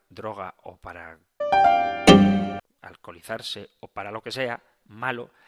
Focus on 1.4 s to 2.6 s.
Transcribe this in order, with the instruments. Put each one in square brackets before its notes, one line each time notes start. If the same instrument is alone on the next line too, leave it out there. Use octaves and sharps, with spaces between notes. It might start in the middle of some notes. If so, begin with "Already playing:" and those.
Already playing: [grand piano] D5
G5
F5
[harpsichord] G2 G3 C4 G4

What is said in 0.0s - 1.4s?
droga o para